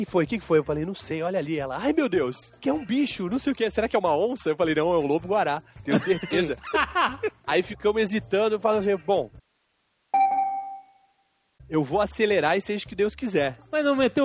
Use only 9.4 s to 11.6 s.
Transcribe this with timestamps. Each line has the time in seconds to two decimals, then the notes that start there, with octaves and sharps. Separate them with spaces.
10.14 G5
10.31 G5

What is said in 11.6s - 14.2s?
eu vou acelerar e seja o que Deus quiser. Mas não meteu